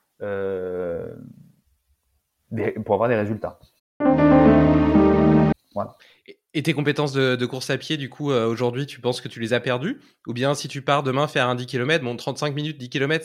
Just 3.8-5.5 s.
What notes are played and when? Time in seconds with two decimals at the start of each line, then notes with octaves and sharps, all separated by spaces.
4.00 D4
4.05 D#2 D#3 A3 C4 D#4
4.18 D4
4.31 C4
4.46 A3
4.95 G3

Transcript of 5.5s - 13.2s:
Voilà. Tes compétences de, course à pied, du coup, euh, aujourd'hui, tu penses que tu les as perdues? Ou bien si tu pars demain faire un 10 km, bon, 35 minutes, 10 km,